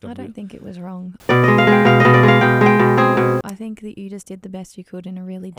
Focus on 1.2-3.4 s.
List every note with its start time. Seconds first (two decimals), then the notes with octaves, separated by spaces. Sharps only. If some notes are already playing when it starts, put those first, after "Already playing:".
1.29 B2 D5
1.44 G#3 D#5
1.58 F5
1.67 G#3
1.72 G5
1.85 B2 F5
2.00 D#5
2.05 B2
2.14 D5
2.23 G#3 F5
2.41 B2 G5
2.61 G#3
2.66 G5
2.79 B2
2.97 C4 G#4
3.17 B2